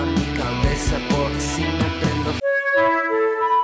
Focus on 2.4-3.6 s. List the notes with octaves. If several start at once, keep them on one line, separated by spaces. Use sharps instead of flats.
C#5
E4
A4
B5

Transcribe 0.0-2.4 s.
mi cabeza por si me prendo